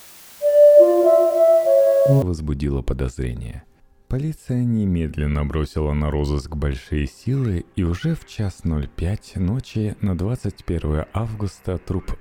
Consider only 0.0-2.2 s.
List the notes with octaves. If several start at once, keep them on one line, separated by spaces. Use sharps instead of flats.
D5
F4
E5
E5
C#5
C#3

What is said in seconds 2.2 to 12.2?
возбудило подозрения. Полиция немедленно бросила на розыск большие силы, и уже в час 05 ночи на 21 августа труп